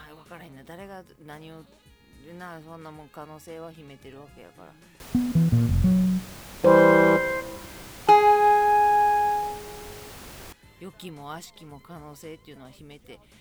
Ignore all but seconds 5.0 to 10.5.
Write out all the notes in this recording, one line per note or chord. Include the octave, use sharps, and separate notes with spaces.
B3
E3
A#2
F1
F#3
E3 G3 C5
G#4 G#5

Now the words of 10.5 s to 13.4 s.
良きも悪しきも可能性っていうのは秘めて